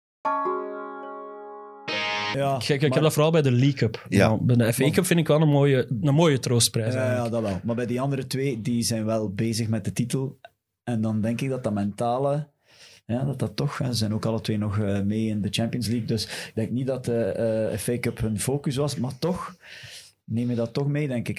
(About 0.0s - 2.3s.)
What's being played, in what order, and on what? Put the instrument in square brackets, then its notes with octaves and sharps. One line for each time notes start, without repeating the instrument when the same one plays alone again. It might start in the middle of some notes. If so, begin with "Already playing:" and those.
[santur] C#4 [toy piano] D#5 A5 D6
[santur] G#3 [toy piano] F#4
[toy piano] C#5
[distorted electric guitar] G#3 D#4 [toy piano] A#4 C5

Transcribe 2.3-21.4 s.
Ja, ik, ik, ik maar- heb dat vooral bij de League Cup. Ja. Nou, bij de FA Cup vind ik wel een mooie, een mooie troostprijs. Ja, ja, dat wel. Maar bij die andere twee, die zijn wel bezig met de titel. En dan denk ik dat dat mentale... Ja, dat dat toch... Ze zijn ook alle twee nog eh, mee in de Champions League. Dus ik denk niet dat de eh FA Cup hun focus was. Maar toch neem je dat toch mee, denk ik.